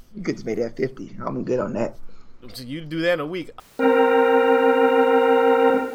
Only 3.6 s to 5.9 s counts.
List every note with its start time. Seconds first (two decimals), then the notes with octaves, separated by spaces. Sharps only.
3.79 C4 A#4